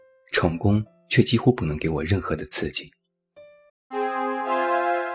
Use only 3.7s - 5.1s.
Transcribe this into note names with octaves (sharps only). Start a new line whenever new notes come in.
C4 G#4
F4 C5 E5 F5 G#5